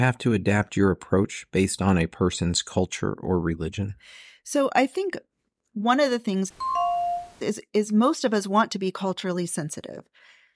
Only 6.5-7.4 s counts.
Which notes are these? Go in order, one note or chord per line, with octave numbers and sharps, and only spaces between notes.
C6
C#6
F5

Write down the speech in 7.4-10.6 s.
is, is most of us want to be culturally sensitive.